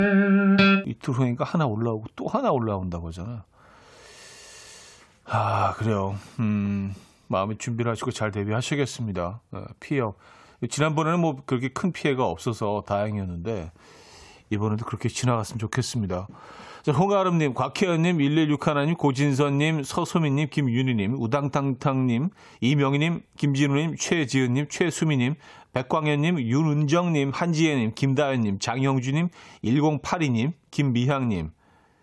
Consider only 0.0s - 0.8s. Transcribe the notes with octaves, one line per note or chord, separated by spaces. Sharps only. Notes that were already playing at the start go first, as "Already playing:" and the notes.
Already playing: G3
G3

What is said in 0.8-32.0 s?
이틀 후니까 하나 올라오고 또 하나 올라온다고 하잖아요. 아 그래요. 음, 마음의 준비를 하시고 잘 대비하셔야겠습니다. 어, 피해 지난번에는 뭐 그렇게 큰 피해가 없어서 다행이었는데 이번에도 그렇게 지나갔으면 좋겠습니다. 자, 홍아름님, 곽혜연님, 1161님, 고진선님, 서소민님, 김윤희님, 우당탕탕님, 이명희님, 김진우님, 최지은님, 최수미님, 백광현님, 윤은정님, 한지혜님, 김다현님, 장영주님, 1082님, 김미향님.